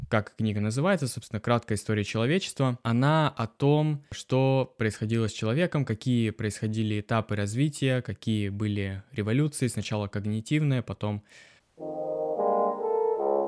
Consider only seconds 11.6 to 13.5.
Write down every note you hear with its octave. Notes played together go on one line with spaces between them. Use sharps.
F2 D#3
D3 G3 G#3 A#3
A4 A#4
C#2